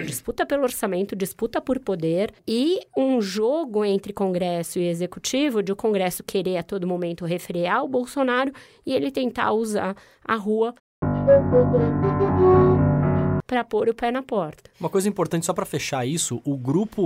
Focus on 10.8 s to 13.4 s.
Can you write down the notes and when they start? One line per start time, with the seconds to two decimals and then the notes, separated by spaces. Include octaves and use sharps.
11.02 G1
11.27 F#2 C#5
11.52 G1 B4
11.73 B4
11.77 D3 A#4
12.02 D3 G4
12.19 G4
12.28 F#2
12.37 F#4
12.53 G1
12.78 G1
13.03 F#2